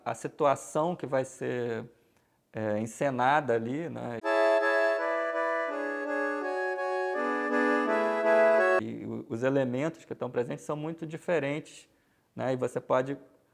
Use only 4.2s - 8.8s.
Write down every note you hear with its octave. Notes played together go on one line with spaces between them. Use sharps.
E4 G#4 C#5 E5 A5
E4 G#4 C#5 E5 A5
E4 B4 D5
E4 B4 D5
D4 G#4 C#5
D4 G#4 C#5
F#4 C#5 G#5
F#4 C#5 G#5
B3 D4 G#4 D5
B3 D4 G#4 D5
A3 E4 G#4 B4 E5
A3 E4 G#4 B4 E5
F#4 C#5 E5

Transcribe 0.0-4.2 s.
a, situação que vai ser é, encenada ali né,